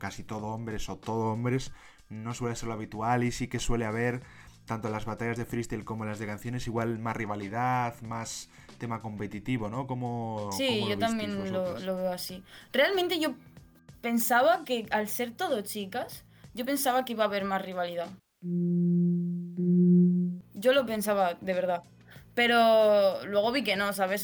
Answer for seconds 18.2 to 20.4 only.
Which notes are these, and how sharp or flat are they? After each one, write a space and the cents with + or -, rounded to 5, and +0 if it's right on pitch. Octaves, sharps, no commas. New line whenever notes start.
F3 +0
F3 +30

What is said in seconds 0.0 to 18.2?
casi todo hombres o todo hombres, no suele ser lo habitual y sí que suele haber, tanto en las batallas de freestyle como en las de canciones, igual más rivalidad, más tema competitivo, ¿no? Como, sí, yo también lo, lo, veo así. Realmente yo pensaba que al ser todo chicas, yo pensaba que iba a haber más rivalidad.